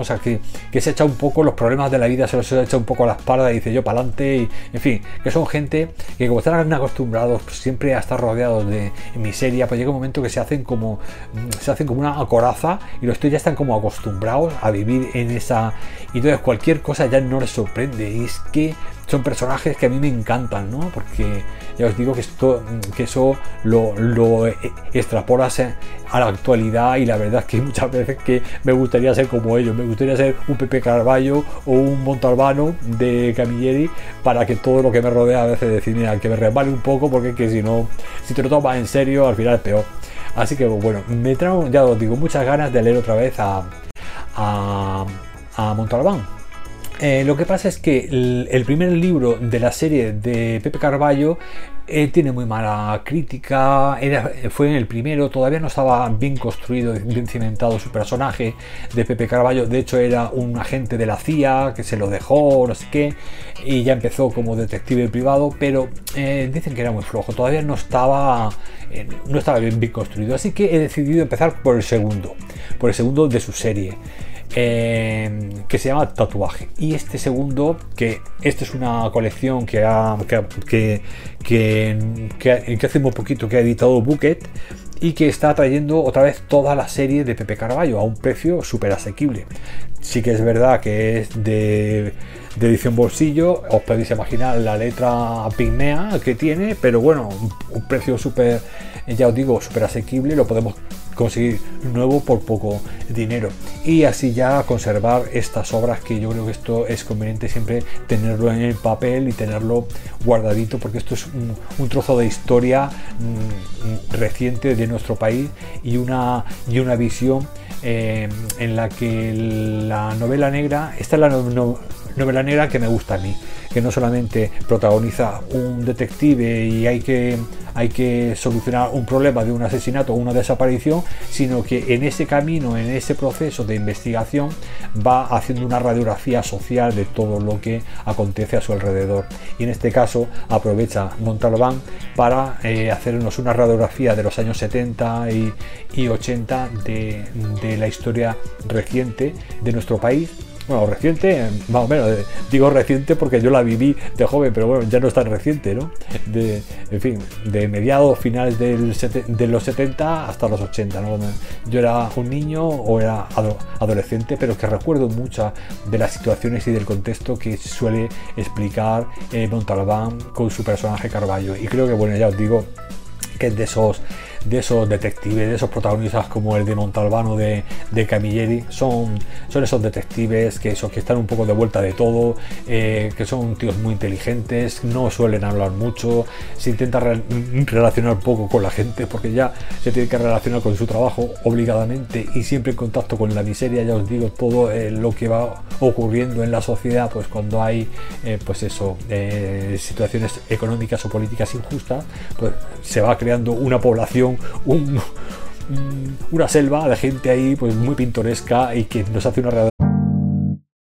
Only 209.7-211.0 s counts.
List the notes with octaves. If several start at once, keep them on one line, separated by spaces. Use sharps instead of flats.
F#2 D3 G3 A#3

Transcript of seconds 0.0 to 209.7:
O sea, que, se echa un poco los problemas de la vida, se los echa un poco a la espalda y dice yo para adelante, y en fin, que son gente que como están acostumbrados siempre a estar rodeados de miseria, pues llega un momento que se hacen como se hacen como una coraza y los tuyos ya están como acostumbrados a vivir en esa y entonces cualquier cosa ya no les sorprende y es que son personajes que a mí me encantan, ¿no? Porque ya os digo que, esto, que eso lo, lo extrapolas a la actualidad y la verdad es que muchas veces que me gustaría ser como ellos, me gustaría ser un Pepe Carballo o un Montalbano de Camilleri para que todo lo que me rodea a veces decir, mira, que me resbale un poco porque que si no, si te lo tomas en serio, al final es peor. Así que bueno, me trajo, ya os digo, muchas ganas de leer otra vez a, a, a Montalbán. Eh, lo que pasa es que el, primer libro de la serie de Pepe Carballo eh, tiene muy mala crítica, era, fue en el primero, todavía no estaba bien construido, bien cimentado su personaje de Pepe Carballo, de hecho era un agente de la CIA que se lo dejó, no sé qué, y ya empezó como detective privado, pero eh, dicen que era muy flojo, todavía no estaba, no estaba bien, construido, así que he decidido empezar por el segundo, por el segundo de su serie. Eh, que se llama Tatuaje. Y este segundo, que esta es una colección que, ha, que, que, que, hace muy poquito que ha editado Bucket y que está trayendo otra vez toda la serie de Pepe Carballo a un precio súper asequible. Sí que es verdad que es de, de, edición bolsillo, os podéis imaginar la letra pigmea que tiene, pero bueno, un precio súper, ya os digo, súper asequible, lo podemos conseguir nuevo por poco dinero. Y así ya conservar estas obras que yo creo que esto es conveniente siempre tenerlo en el papel y tenerlo guardadito porque esto es un, trozo de historia mm, reciente de nuestro país y una, y una visión eh, en la que la novela negra, esta es la novela negra que me gusta a mí que no solamente protagoniza un detective y hay que, hay que solucionar un problema de un asesinato o una desaparición, sino que en ese camino, en ese proceso de investigación, va haciendo una radiografía social de todo lo que acontece a su alrededor. Y en este caso aprovecha Montalbán para eh, hacernos una radiografía de los años 70 y, 80 de la historia reciente de nuestro país bueno, reciente, más o menos, digo reciente porque yo la viví de joven, pero bueno, ya no es tan reciente, ¿no? De, en fin, de mediados, finales del de los 70 hasta los 80, ¿no? Yo era un niño o era adolescente, pero que recuerdo muchas de las situaciones y del contexto que suele explicar eh, Montalbán con su personaje Carballo. Y creo que, bueno, ya os digo que es de esos de esos detectives, de esos protagonistas como el de Montalbano de, Camilleri, son, son esos detectives que, que están un poco de vuelta de todo, eh, que son tíos muy inteligentes, no suelen hablar mucho, se intenta relacionar poco con la gente porque ya se tiene que relacionar con su trabajo obligadamente y siempre en contacto con la miseria, ya os digo, todo eh, lo que va ocurriendo en la sociedad, pues cuando hay, eh, pues eso, situaciones económicas o políticas injustas, pues se va creando una población una selva de gente ahí pues muy pintoresca y que nos hace